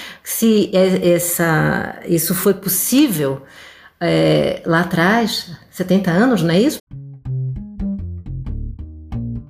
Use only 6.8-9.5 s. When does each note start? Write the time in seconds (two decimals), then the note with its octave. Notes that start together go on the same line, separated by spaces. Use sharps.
6.91 C#3
7.25 C3
7.56 G#3
7.79 G3
7.99 F2
8.26 F1
8.46 D1
8.79 D#2
9.12 A#1
9.35 D3